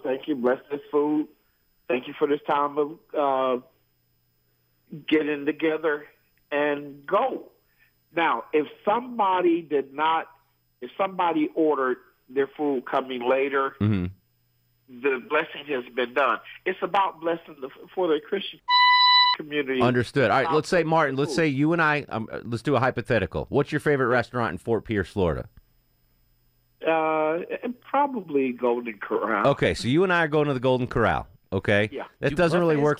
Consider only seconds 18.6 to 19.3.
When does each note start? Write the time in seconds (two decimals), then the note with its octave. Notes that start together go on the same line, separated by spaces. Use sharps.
18.68 B5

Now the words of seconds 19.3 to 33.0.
community. Understood. All right. Let's say Martin. Let's say you and I. Um, uh, let's do a hypothetical. What's your favorite restaurant in Fort Pierce, Florida? Uh, probably Golden Corral. Okay, so you and I are going to the Golden Corral. Okay. Yeah. That Do doesn't really buffets work